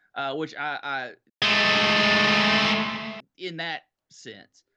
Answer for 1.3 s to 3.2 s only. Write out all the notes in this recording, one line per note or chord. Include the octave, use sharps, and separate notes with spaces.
G#3 A3